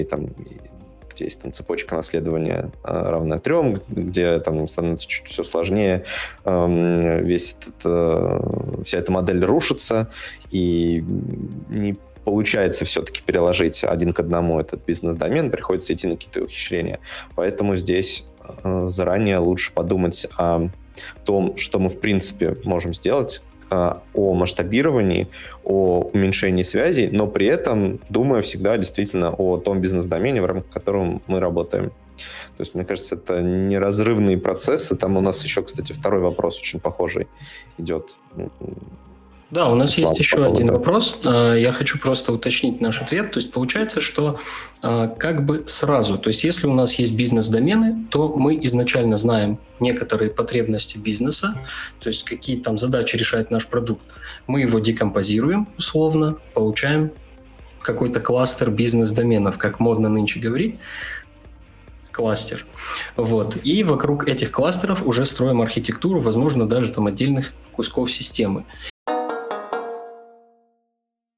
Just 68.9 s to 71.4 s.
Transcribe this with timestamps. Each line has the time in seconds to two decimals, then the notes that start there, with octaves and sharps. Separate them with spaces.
69.07 B3 D#4
69.29 A#3
69.51 G#3
69.73 A#3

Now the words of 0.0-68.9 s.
там, где есть там цепочка наследования э, равная трем, где там становится чуть все сложнее, э, весь этот, э, вся эта модель рушится, и не получается все-таки переложить один к одному этот бизнес-домен, приходится идти на какие-то ухищрения. Поэтому здесь э, заранее лучше подумать о том, что мы в принципе можем сделать, э, о масштабировании, о уменьшении связей, но при этом думая всегда действительно о том бизнес-домене, в рамках которого мы работаем. То есть, мне кажется, это неразрывные процессы. Там у нас еще, кстати, второй вопрос очень похожий идет да, у нас Слава есть еще один вопрос. А, я хочу просто уточнить наш ответ. То есть получается, что а, как бы сразу, то есть если у нас есть бизнес-домены, то мы изначально знаем некоторые потребности бизнеса, то есть какие там задачи решает наш продукт. Мы его декомпозируем условно, получаем какой-то кластер бизнес-доменов, как модно нынче говорить, кластер. Вот. И вокруг этих кластеров уже строим архитектуру, возможно, даже там отдельных кусков системы.